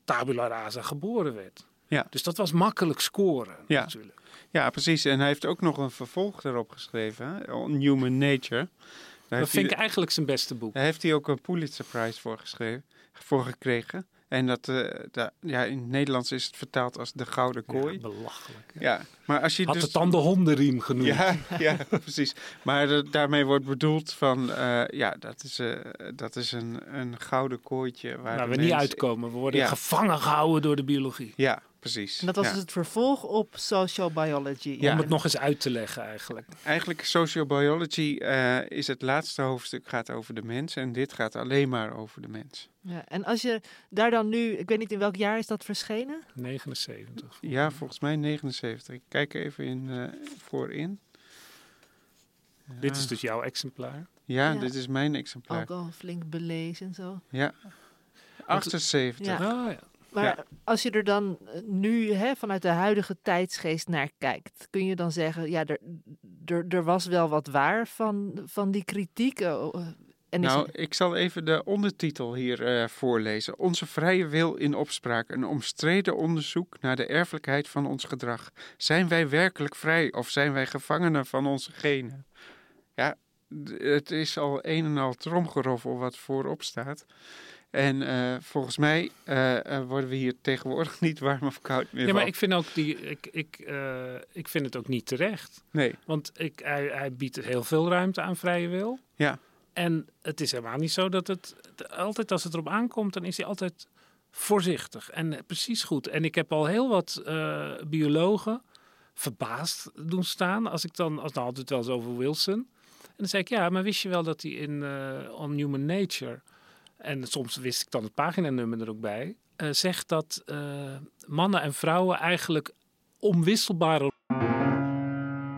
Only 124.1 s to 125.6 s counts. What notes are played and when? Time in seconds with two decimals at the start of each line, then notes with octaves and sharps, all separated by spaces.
124.30 C3
124.40 A#2
124.50 C3
124.60 C#3
124.70 C#3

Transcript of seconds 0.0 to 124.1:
tabula rasa geboren werd. Ja. Dus dat was makkelijk scoren Ja. natuurlijk. Ja, precies. En hij heeft ook nog een vervolg erop geschreven? On Human Nature. Daar Dat vind hij, ik eigenlijk zijn beste boek. daar heeft hij ook een Pulitzer Prize voor, geschreven, voor gekregen. En dat, eh, da- ja, in het Nederlands is het vertaald als de gouden kooi. Ja, belachelijk. Ja, maar als je Had dus... het dan de hondenriem genoemd? Ja, ja, precies. Maar daarmee wordt bedoeld van, eh, ja, dat is, eh, dat is een, een gouden kooitje waar we niet uitkomen. We worden Ja. gevangen gehouden door de biologie. Ja, precies. En dat was Ja. dus het vervolg op social biology. Ja. Om het nog eens uit te leggen eigenlijk. Eigenlijk sociobiology eh is het laatste hoofdstuk gaat over de mens en dit gaat alleen maar over de mens. Ja, en als je daar dan nu, ik weet niet in welk jaar is dat verschenen? 79. Ja, volgens mij 79. Ik kijk even in, eh, voorin. Dit is dus jouw exemplaar. Ja, Ja. dit is mijn exemplaar. Ook al flink belezen en zo. Ja. 78. Ja. Ah, ja. Maar Ja. als je er dan eh, nu hè, vanuit de huidige tijdsgeest naar kijkt, kun je dan zeggen, ja, er, er, er was wel wat waar van, van die kritiek. En is Nou, ik zal even de ondertitel hier eh, voorlezen. Onze vrije wil in opspraak. Een omstreden onderzoek naar de erfelijkheid van ons gedrag. Zijn wij werkelijk vrij of zijn wij gevangenen van onze genen? Ja, het is al een en al tromgeroffel wat voorop staat. En eh, volgens mij eh, eh, worden we hier tegenwoordig niet warm of koud meer Ja, maar ik vind, ook die, ik, ik, ik vind het ook niet terecht. Nee, Want ik, hij, hij biedt heel veel ruimte aan vrije wil. ja. En het is helemaal niet zo dat het... Altijd als het erop aankomt, dan is hij altijd voorzichtig. En precies goed. En ik heb al heel wat biologen verbaasd doen staan. Als ik dan... Als, dan had het wel eens over Wilson. En dan zei ik, ja, maar wist je wel dat hij in eh, On Human Nature... En soms wist ik dan het paginanummer er ook bij. eh, zegt dat eh, mannen en vrouwen eigenlijk onwisselbare